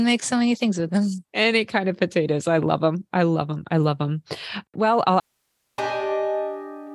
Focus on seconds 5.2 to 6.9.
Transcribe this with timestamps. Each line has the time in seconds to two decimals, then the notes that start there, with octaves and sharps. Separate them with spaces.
5.78 D4 G4 D#5 G#5